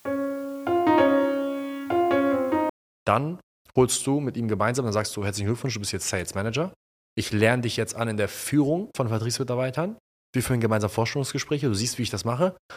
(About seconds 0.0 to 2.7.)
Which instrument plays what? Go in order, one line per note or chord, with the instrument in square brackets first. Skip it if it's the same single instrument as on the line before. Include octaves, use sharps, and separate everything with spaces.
[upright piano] C#4
F4
D#4
C#4
F4
C#4
C4
D#4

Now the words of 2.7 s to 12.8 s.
dann holst du mit ihm gemeinsam, dann sagst du, herzlichen Glückwunsch, du bist jetzt Sales Manager. Ich lerne dich jetzt an in der Führung von Vertriebsmitarbeitern. Wir führen gemeinsam Vorstellungsgespräche, du siehst, wie ich das mache